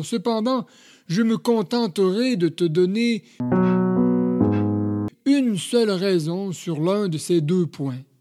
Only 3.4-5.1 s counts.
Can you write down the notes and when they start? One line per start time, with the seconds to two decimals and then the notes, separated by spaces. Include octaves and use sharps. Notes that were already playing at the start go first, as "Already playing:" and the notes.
Already playing: B2
3.52 F#3
3.96 B3
4.40 G#2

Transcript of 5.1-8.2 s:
une seule raison sur l'un de ces deux points